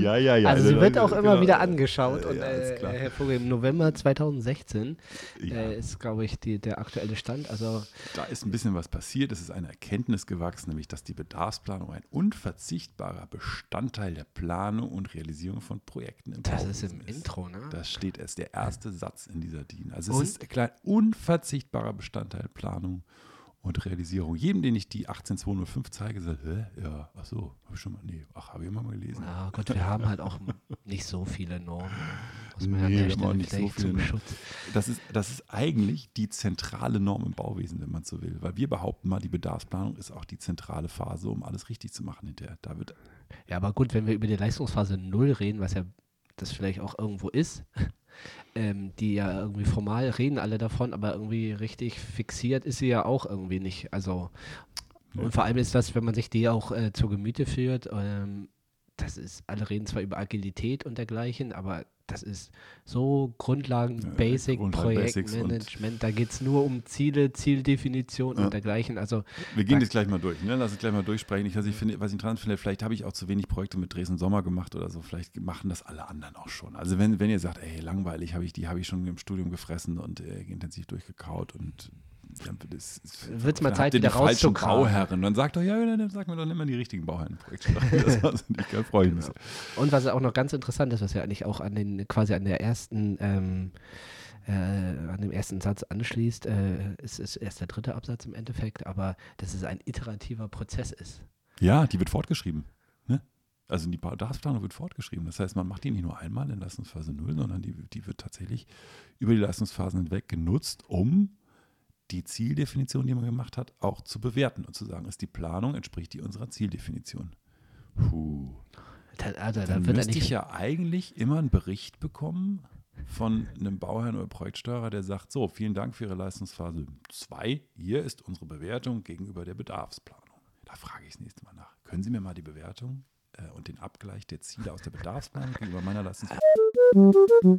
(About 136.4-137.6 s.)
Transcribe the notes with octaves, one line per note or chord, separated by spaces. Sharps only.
D#5
A4
B4
G3
G4
A#4
F#3